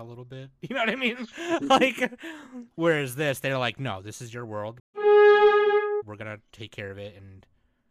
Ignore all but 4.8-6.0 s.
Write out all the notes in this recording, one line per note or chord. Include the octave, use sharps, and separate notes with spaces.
G#4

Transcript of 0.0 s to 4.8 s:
little bit. You know what I mean? like whereas this, they're like, no, this is your world.